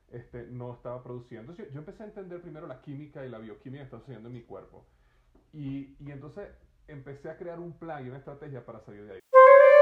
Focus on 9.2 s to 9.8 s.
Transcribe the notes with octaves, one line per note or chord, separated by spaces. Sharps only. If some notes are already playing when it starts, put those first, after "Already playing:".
C5
C#5
D5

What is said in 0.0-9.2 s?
este, no estaba produciendo. Entonces yo, empecé a entender primero la química y la bioquímica que está sucediendo en mi cuerpo. Y, y entonces empecé a crear un plan y una estrategia para salir de ahí.